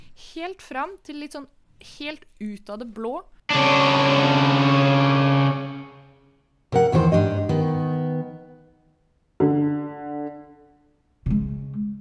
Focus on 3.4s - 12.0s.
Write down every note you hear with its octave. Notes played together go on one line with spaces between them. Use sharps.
C#3 D4
C3 A#4 F#5
E2 D#3 E3 G#4 C5
G#2 D4 G4 D#5
D#3 B3
D3
C#3 G#3